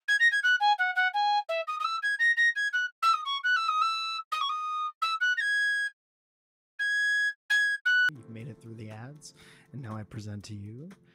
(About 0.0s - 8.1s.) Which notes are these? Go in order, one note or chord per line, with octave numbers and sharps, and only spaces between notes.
G#6
A#6
G#6
F#6
G#5
F#5
F#5
G#5
E5
D#6
D#6
E6
G#6
A#6
A#6
G#6
F#6
E6
D#6
C#6
F#6
E6
D#6
E6
D#6
C#6
D#6
E6
F#6
A#6
G#6
G#6
G#6
F#6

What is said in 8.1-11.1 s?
You've made it through the ads. And now I present to you,